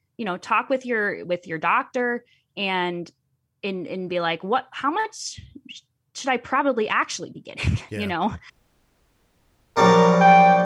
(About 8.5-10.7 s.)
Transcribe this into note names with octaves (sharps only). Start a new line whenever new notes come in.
A#1 F#3 G3 A#4
G5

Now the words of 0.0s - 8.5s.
you know, talk with your with your doctor and and and be like, what? How much should I probably actually be getting? Yeah. You know,